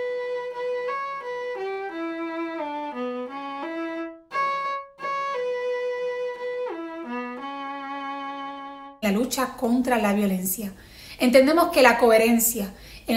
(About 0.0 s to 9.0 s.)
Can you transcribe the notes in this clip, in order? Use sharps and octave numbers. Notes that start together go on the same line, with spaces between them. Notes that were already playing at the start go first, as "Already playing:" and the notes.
Already playing: B4
B4
C#5
B4
G4
E4
D4
B3
C#4
E4
C#5
C#5
B4
B4
E4
B3
C#4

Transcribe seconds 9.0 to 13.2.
la lucha contra la violencia. Entendemos que la coherencia en